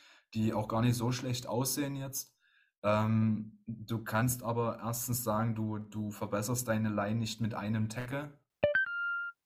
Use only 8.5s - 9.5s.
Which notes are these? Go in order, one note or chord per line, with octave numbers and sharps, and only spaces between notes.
D5
G6
F6